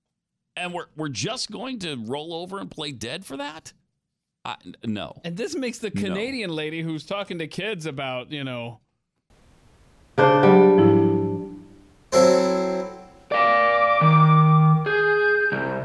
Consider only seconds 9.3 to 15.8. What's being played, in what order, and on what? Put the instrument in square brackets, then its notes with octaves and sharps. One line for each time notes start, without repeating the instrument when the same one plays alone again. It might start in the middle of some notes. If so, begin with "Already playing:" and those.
[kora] C#3 D4 C5
[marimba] F#3 [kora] G3
[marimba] G#2 F3 E4
[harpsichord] F#3 C4 E4 A4 C5
[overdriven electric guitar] D5 F5 [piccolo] D6
[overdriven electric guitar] D#3
[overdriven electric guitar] G#4 [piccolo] G6
[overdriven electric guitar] C2